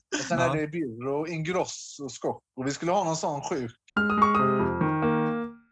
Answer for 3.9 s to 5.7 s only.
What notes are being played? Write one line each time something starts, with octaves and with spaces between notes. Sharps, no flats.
G#3 F6
D#6
G#3 C#6
C3 D#6
F2
D#3
A#3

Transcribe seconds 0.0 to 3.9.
Och sen ja. är det Birro, Ingrosso, Scocco. Vi skulle ha någon sån sjuk...